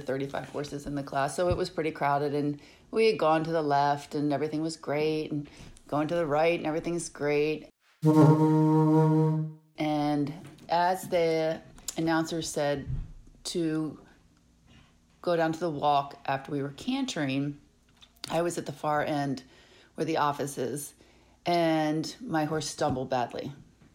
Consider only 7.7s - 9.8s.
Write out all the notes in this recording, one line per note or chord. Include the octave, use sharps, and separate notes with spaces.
D#3
D#3
C#3
D#3
D#3